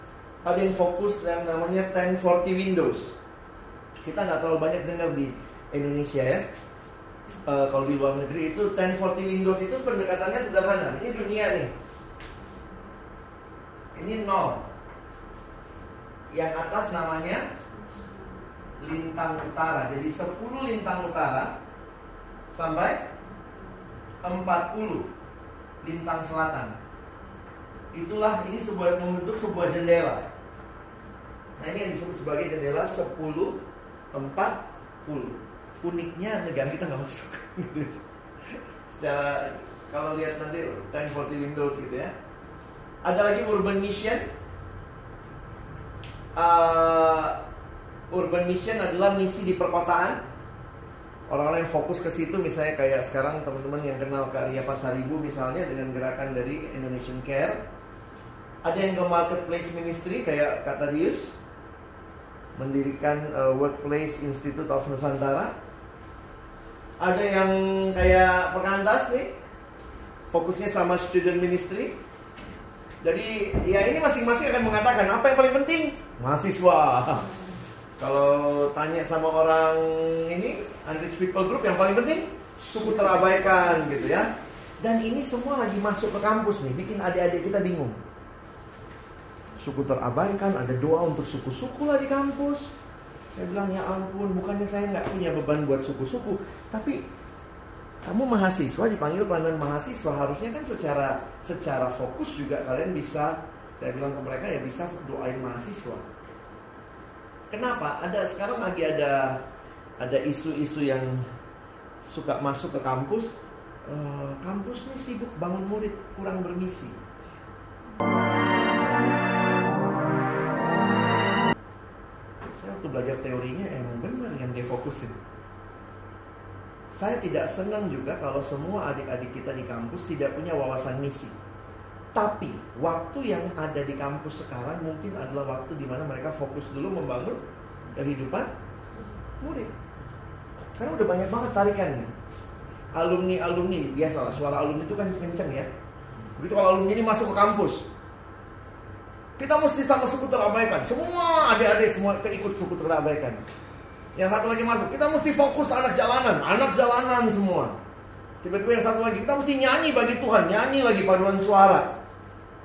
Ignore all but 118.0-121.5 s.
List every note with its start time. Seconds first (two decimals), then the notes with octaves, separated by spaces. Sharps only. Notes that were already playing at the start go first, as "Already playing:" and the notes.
Already playing: A2 F#3 A#3 D4 C6
118.27 A#5
118.71 B2 F#3 A#3 D4 A5
119.60 C3 D#3 G3
120.49 A2 E3 G3 A#3 A#5
120.94 B5